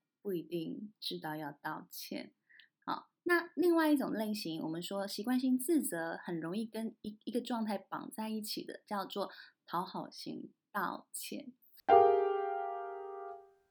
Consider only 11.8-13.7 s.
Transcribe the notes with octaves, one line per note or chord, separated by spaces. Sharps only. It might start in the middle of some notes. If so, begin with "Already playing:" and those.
G4 G#4 A#4 F5 G5